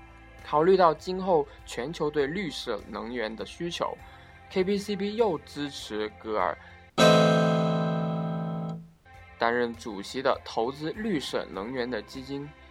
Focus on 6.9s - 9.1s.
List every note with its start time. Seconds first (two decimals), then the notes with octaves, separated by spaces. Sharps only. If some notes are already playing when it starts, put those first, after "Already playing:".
6.98 A1 D3 C4 B4 C5 D#5